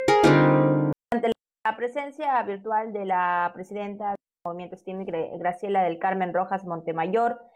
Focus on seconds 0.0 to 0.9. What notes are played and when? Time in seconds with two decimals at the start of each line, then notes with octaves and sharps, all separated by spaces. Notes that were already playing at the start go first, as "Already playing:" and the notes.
Already playing: C5
0.08 G#4 A#4
0.23 D3 G3 C4 D#4 F4 G4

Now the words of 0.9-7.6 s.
ante la presencia virtual de la presidenta movimiento STEAM, Graciela del Carmen Rojas Montemayor,